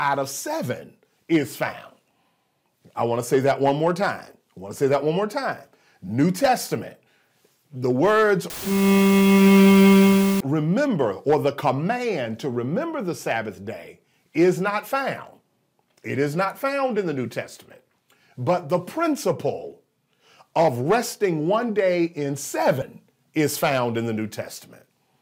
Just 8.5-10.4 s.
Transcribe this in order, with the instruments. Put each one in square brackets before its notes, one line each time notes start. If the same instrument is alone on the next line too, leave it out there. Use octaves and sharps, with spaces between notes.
[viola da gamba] G3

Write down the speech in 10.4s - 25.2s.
remember or the command to remember the Sabbath day is not found. It is not found in the New Testament. But the principle of resting one day in seven is found in the New Testament.